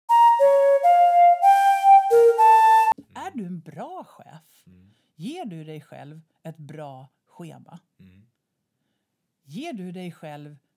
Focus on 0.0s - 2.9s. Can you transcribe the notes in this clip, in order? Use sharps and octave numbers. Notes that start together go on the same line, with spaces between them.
A#5
C#5
F5
G5
A#4
A5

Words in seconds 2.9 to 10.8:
Mm. Är du en bra chef? Mm. Ger du dig själv ett bra schema? Mm. Ger du dig själv